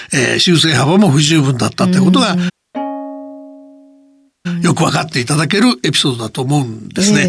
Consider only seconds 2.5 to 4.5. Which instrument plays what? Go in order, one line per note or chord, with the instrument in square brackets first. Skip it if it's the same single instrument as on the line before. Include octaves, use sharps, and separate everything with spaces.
[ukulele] C#4 D#5